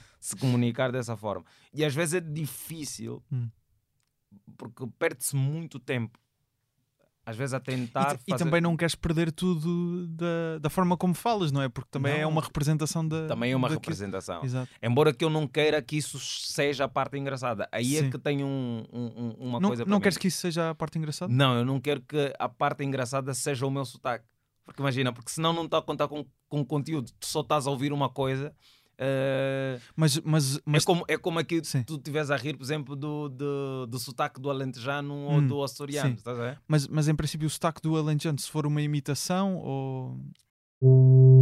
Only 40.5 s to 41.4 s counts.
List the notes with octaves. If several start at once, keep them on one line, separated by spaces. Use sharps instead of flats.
C3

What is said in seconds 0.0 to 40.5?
se comunicar dessa forma. E às vezes é difícil hum. porque perde-se muito tempo. Às vezes a tentar. E, fazer... e, também não queres perder tudo da, da forma como falas, não é? Porque também é não, é uma representação da. Também é uma representação. Exato. Embora que eu não queira que isso seja a parte engraçada. Aí é Sim. é que tem um, um, uma não, coisa Não queres que isso seja a parte engraçada? Não, eu não quero que a parte engraçada seja o meu sotaque. Porque imagina, porque senão não está a contar com, com conteúdo, tu só estás a ouvir uma coisa Uh, mas, mas, mas, É como, é como aqui sim. tu estiveres a rir, por exemplo, do, do, do sotaque do alentejano hum, ou do açoriano. Mas, mas em princípio, o sotaque do alentejano, se for uma imitação ou